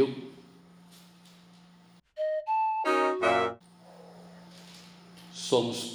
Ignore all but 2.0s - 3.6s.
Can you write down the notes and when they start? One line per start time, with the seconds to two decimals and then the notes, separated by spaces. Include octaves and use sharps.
2.17 D#5
2.46 A5
2.85 C#4 D#4 F#4 A#4
3.22 F#2 A#2 E5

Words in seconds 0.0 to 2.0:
eu